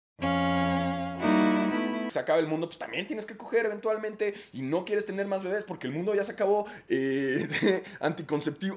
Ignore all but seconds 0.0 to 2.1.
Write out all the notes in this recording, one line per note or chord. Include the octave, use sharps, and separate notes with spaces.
F2 C#4 F5
G3 A#3 D#4 E4 F#4
A3 B3 E4